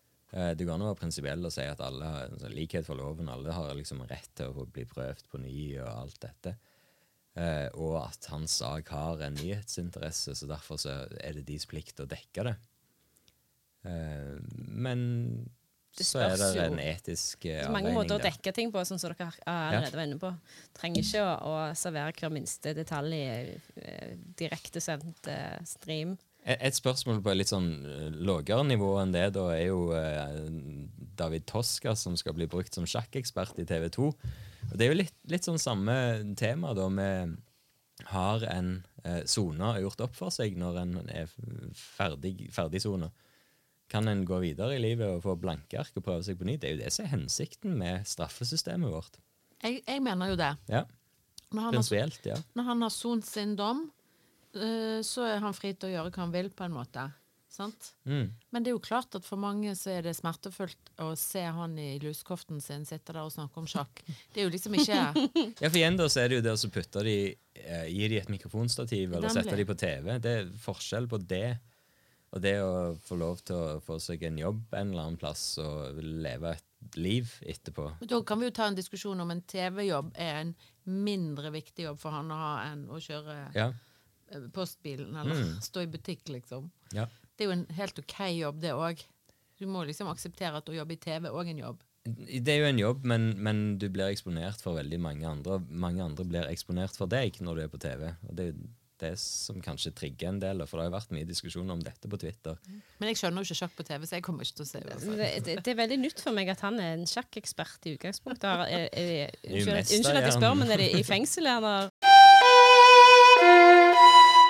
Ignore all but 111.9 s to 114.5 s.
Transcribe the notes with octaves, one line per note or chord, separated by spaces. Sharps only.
G5
B4
F4
B5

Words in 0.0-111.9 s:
Eh, Det går an å være prinsipiell og si at alle har altså, likhet for loven, alle har liksom rett til å bli prøvd på ny og alt dette. Eh, og at hans sak har en nyhetsinteresse, så derfor så er det deres plikt å dekke det. Eh, men Det så er det en etisk avveining. Det er mange måter å dekke ting på, sånn som dere allerede var inne på. Trenger ikke å, å servere hver minste detalj i direkte direktesendt stream. Et et spørsmål på et litt sånn eh, lavere nivå enn det, da, er jo eh, David Toska, som skal bli brukt som sjakkekspert i TV 2. Og det er jo litt, litt sånn samme tema, da. med Har en sone gjort opp for seg når en er ferdig, ferdig sona? Kan en gå videre i livet og få blanke ark og prøve seg på nytt? Det er jo det som er hensikten med straffesystemet vårt. Jeg, jeg mener jo det. Ja, Når han har, Prinsipielt, ja. når han har sont sin dom, eh, så er han fri til å gjøre hva han vil, på en måte. Sant? Mm. Men det er jo klart at for mange så er det smertefullt å se han i lusekoften sin sitte der og snakke om sjakk. Det er jo liksom ikke Ja, for igjen da så er det jo det å så putte de Gir de et mikrofonstativ eller setter de på TV. Det er forskjell på det og det å få lov til å få seg en jobb en eller annen plass og leve et liv etterpå. Men Da kan vi jo ta en diskusjon om en TV-jobb er en mindre viktig jobb for han å ha enn å kjøre Ja. Eh, postbilen eller stå i butikk, liksom. ja. Det er jo en helt ok jobb, det òg. Du må liksom akseptere at å jobbe i TV òg er en jobb. Det er jo en jobb, men, men du blir eksponert for veldig mange andre. Mange andre blir eksponert for deg når du er på TV. Og det det som kanskje trigger en del, for det har jo vært mye diskusjon om dette på Twitter. Men jeg skjønner jo ikke sjakk på TV, så jeg kommer ikke til å se det. Det, er veldig nytt for meg at han er en sjakkekspert i utgangspunktet. Har- Er, er, unnskyld, unnskyld at jeg spør, men er det i fengsel han har,